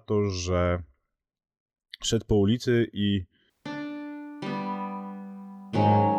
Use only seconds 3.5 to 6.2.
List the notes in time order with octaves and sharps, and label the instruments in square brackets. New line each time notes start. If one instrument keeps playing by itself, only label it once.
[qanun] D4
G3 B3
[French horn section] G#2 [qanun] D#3 F#3 C#4